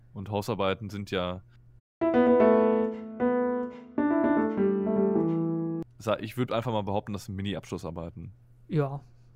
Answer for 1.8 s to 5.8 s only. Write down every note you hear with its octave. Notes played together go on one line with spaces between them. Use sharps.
E4
B3
B3
A3
B3
D4
E4
D4
A3
G3
A3
G3
E3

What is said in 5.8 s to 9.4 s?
ich würde einfach mal behaupten, das sind Mini-Abschlussarbeiten. Ja.